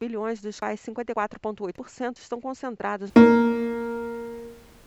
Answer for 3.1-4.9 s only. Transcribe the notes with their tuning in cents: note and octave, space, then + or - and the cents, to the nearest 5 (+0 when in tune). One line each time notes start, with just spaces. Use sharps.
A#3 +5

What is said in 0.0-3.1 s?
bilhões, dos quais 54,8% estão concentrados